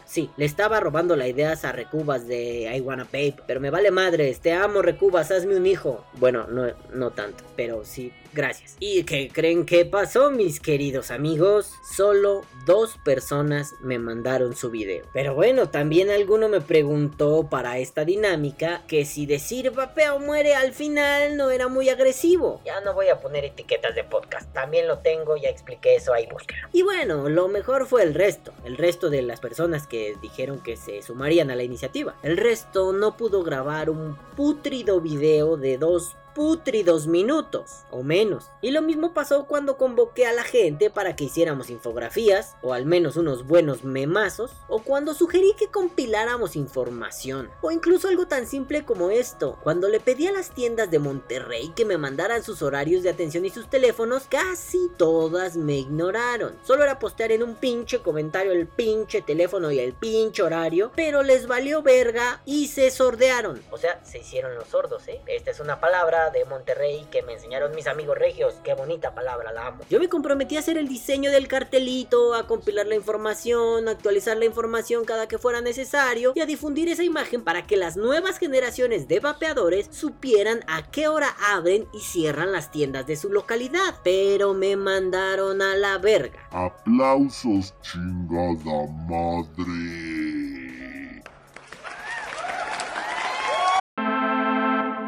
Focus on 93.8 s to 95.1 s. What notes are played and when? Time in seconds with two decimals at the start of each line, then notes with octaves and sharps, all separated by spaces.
93.98 A3 C4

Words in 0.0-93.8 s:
Sí, le estaba robando la idea a Recubas de I Wanna Pape, pero me vale madres, te amo Recubas, hazme un hijo. Bueno, no, no tanto, pero sí, gracias. ¿Y qué creen que pasó, mis queridos amigos? Solo dos personas me mandaron su video. Pero bueno, también alguno me preguntó para esta dinámica que si decir vapeo muere al final no era muy agresivo. Ya no voy a poner etiquetas de podcast, también lo tengo, ya expliqué eso ahí, búsquelo. Y bueno, lo mejor fue el resto, el resto de las personas que dijeron que se sumarían a la iniciativa. El resto no pudo grabar un putrido video de dos putridos minutos o menos. Y lo mismo pasó cuando convoqué a la gente para que hiciéramos infografías o al menos unos buenos memazos o cuando sugerí que compiláramos información o incluso algo tan simple como esto. Cuando le pedí a las tiendas de Monterrey que me mandaran sus horarios de atención y sus teléfonos, casi todas me ignoraron. Solo era postear en un pinche comentario el pinche teléfono y el pinche horario, pero les valió verga y se sordearon. O sea, se hicieron los sordos, ¿eh? Esta es una palabra de Monterrey que me enseñaron mis amigos regios. Qué bonita palabra, la amo. Yo me comprometí a hacer el diseño del cartelito, a compilar la información, a actualizar la información cada que fuera necesario y a difundir esa imagen para que las nuevas generaciones de vapeadores supieran a qué hora abren y cierran las tiendas de su localidad. Pero me mandaron a la verga. Aplausos, chingada madre.